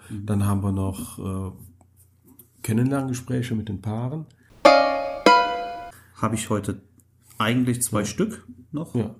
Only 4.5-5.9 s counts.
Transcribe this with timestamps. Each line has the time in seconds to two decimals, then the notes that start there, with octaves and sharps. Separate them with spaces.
4.65 C#4 D5 D#5 F5
5.26 B4 F5 B5